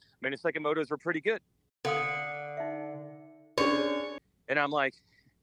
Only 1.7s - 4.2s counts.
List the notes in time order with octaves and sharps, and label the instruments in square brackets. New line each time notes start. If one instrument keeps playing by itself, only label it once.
[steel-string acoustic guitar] D3 [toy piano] A4 F5 D#6
[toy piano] D#4 E5
[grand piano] C#4 D4 G#4 [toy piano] F#4 D5 [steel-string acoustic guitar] C#5